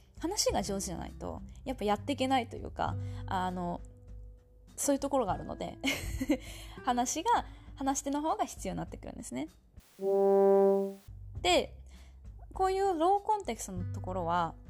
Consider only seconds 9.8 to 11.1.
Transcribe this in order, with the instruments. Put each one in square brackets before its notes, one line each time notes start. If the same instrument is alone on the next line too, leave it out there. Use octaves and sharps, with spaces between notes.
[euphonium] G3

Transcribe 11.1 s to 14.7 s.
で、こういうローコンテクストのところは、